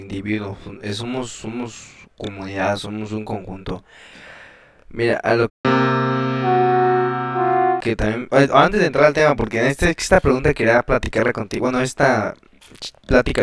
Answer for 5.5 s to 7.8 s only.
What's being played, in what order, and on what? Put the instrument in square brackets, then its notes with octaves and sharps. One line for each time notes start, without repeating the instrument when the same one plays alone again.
[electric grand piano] C3 A#3
[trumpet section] F#4
F4 F#4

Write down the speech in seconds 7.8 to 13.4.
que también, antes de entrar al tema, porque en este, esta pregunta quería platicarla contigo, bueno, esta plática